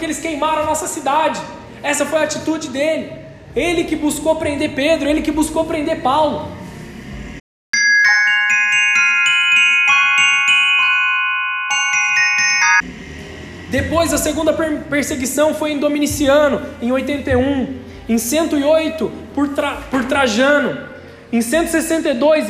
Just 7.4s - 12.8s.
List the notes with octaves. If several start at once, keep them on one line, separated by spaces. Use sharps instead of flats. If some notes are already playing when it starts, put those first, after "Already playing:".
G#6 C7
G#5 C6 F#6 A#6 C#7
C#7 F7
C7 D#7
C#7 F7
C6 F6 C7 D#7
D#7 F#7
D#7
C#7 F7
G#5 C#6 F#6 C7 D#7
C#7 F7
D#7 F#7
C6 F#6
G#5 C#6 F#6 C#7 F7
C7 D#7
D#7
A#6 C#7
A#6 C#7
A#6
A#5 D#6 F#6 G#6 C7